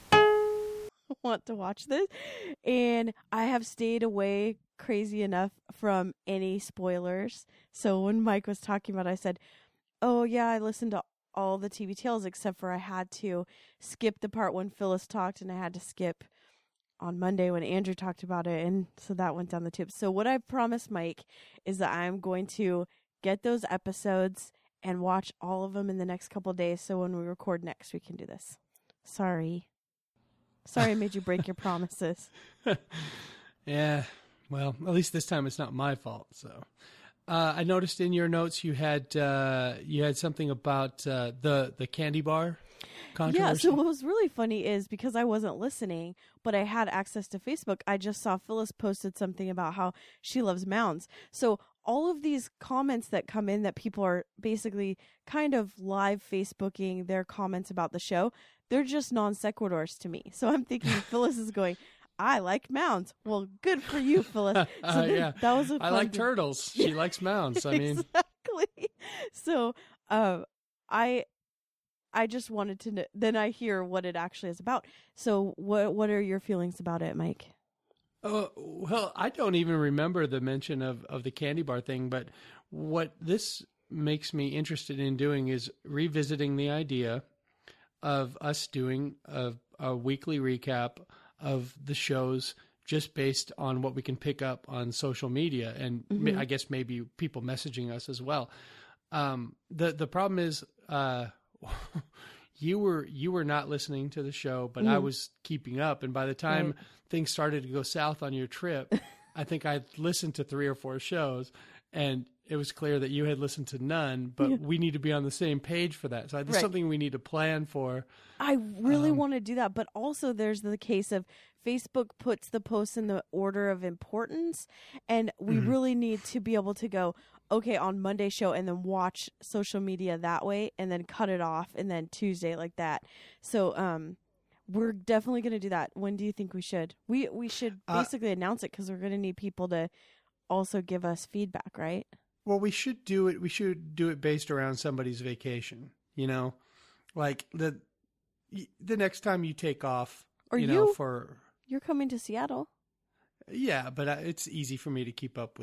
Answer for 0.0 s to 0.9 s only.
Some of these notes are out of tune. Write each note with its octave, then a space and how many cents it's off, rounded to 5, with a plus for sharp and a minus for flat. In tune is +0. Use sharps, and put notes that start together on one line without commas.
G#4 +30